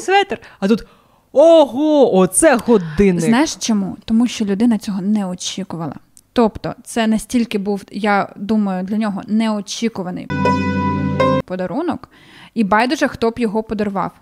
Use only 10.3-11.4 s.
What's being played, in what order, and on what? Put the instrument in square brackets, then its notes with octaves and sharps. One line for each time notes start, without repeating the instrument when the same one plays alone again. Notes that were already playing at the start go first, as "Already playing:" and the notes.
Already playing: [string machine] F#2 D3 G3 C4 [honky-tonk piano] B4
[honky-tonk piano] B4
C5